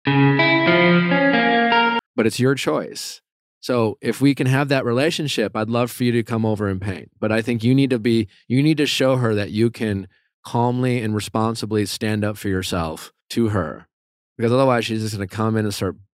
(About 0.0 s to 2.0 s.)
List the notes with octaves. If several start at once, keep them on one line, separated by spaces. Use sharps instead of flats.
C#3
E4
F3
C#4
A#3
A#4